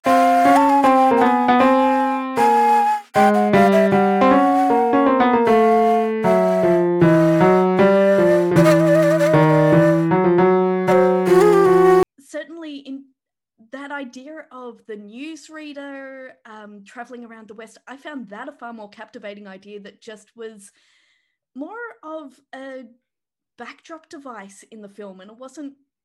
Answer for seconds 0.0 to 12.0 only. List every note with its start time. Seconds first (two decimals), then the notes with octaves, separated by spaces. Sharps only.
0.06 C4 F5
0.45 C#4
0.56 A5
0.70 G#5
0.83 C4 G5 G#5
1.11 A#3
1.17 G5
1.21 B3 A5
1.27 G#5
1.48 B3
1.60 C4 G#5
2.37 A#3 G#5
3.15 G#3 G5
3.35 F#5
3.53 G3 F5
3.73 E5
3.92 G3 F#5
4.21 C4
4.31 C#4
4.70 A#3
4.93 C#4
5.06 C4
5.20 B3
5.33 A#3
5.47 A3 F5
6.24 F#3 E5
6.63 F3
7.01 E3 D#5
7.40 F#3
7.79 G3 D5
8.18 F3
8.51 F3
8.56 E3 D5
8.64 D#5
8.72 D5
8.80 D#5
8.88 D5
8.95 D#5
9.03 D5
9.11 D#5
9.19 D5
9.27 D#5
9.33 D#3 D5
9.43 D#5
9.50 D5
9.72 E3
10.11 F#3
10.24 F3
10.38 F#3
10.88 F#3 C5 D5
11.27 F3 F#4
11.41 G#4
11.53 G4
11.65 F3 F#4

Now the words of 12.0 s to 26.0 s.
certainly in that idea of the newsreader um, traveling around the west i found that a far more captivating idea that just was more of a backdrop device in the film and it wasn't